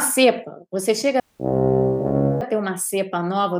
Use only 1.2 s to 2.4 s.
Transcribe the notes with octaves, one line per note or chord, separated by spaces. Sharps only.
C2
C#2